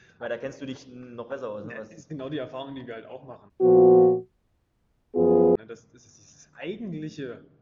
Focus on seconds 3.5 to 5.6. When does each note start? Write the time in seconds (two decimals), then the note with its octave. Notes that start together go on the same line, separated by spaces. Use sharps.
3.60 A#2 F3 B3 F#4
5.15 F#2 F3 B3 F4 G#4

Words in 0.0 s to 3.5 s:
weil da kennst du dich noch besser aus. Ne? Ja, das ist genau die Erfahrung, die wir halt auch machen.